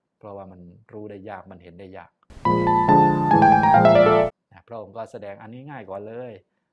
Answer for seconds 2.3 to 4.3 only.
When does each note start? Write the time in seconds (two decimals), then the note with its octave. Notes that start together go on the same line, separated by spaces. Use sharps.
2.45 A#2 F3 G#3 B5
2.67 A5
2.88 D3 F3 G#3 A5
3.31 A2 E3 G#3 G#5
3.42 G5
3.52 G#5
3.63 A#5
3.74 A#2 F3 G#3 F5
3.85 E5
3.95 D5
4.06 A4